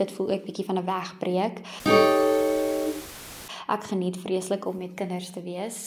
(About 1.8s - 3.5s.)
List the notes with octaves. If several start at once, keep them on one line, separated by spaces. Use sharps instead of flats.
D#4 G4 A4 C#5